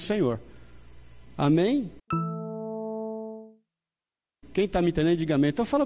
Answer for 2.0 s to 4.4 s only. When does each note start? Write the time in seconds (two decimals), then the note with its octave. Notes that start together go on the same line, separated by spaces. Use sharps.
2.10 E3 A3 E6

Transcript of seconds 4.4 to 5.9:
Quem está me entendendo, diga amém. Então fala